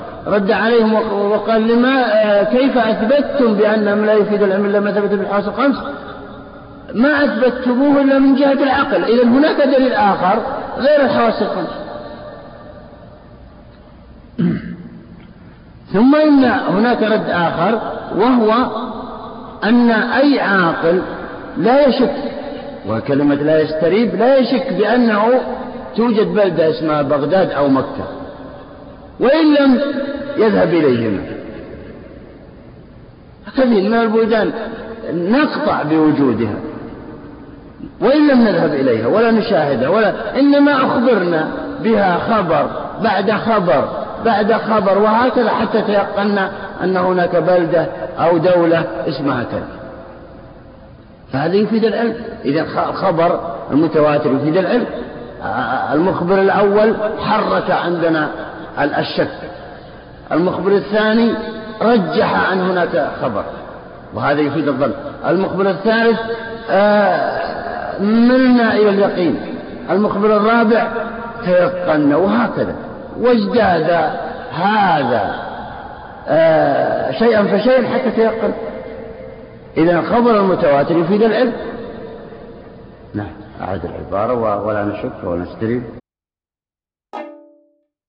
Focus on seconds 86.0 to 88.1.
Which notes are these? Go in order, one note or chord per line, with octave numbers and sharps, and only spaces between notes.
D4 E4 G#4